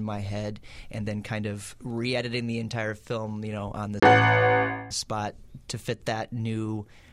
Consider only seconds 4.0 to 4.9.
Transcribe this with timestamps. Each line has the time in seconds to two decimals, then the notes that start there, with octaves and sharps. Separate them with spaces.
4.02 A1 F#5